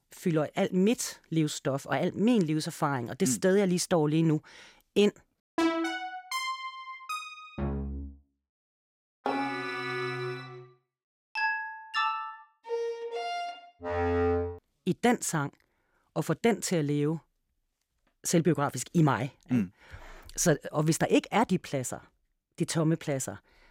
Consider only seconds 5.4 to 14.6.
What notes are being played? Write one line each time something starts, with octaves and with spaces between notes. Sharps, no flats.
E4
F#5
C6
D#6
C#2
C3 B3 C#4 F#4 D6 E6 B6
A5 G#6
A5 D6 E6 A6 F7
A#4
F5
F2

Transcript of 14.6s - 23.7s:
i den sang, og får den til at leve selvbiografisk i mig. Mm. Så, og hvis der ikke er de pladser, de tomme pladser,